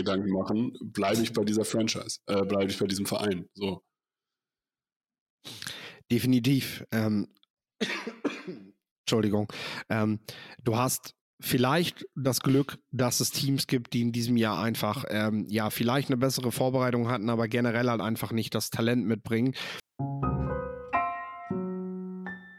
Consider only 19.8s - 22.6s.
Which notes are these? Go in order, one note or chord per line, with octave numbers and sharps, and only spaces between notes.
C#3
D1 C2 D#6
B4 C5
F5 C6 E6 A#6 D7 E7
F#3
A6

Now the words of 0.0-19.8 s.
Gedanken machen, bleibe ich bei dieser Franchise, äh, bleibe ich bei diesem Verein. So. Definitiv. Ähm, Entschuldigung. Ähm, du hast vielleicht das Glück, dass es Teams gibt, die in diesem Jahr einfach ähm, ja vielleicht eine bessere Vorbereitung hatten, aber generell halt einfach nicht das Talent mitbringen,